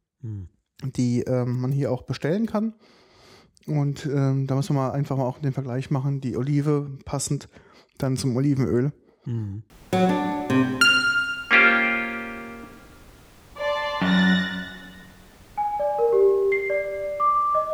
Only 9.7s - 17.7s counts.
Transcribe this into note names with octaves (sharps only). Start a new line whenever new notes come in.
F#3
D4
C3
F6
A#3 C#4 F4 G4 C5
D5 A5 C6
F#2 F#6 A6 A#6
G#5
D5
A#4
G4
C7
D5
D6
D#5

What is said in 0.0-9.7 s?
Hm. die ähm, man hier auch bestellen kann. Und ähm, da müssen wir mal einfach mal auch den Vergleich machen, die Olive passend dann zum Olivenöl, Hm.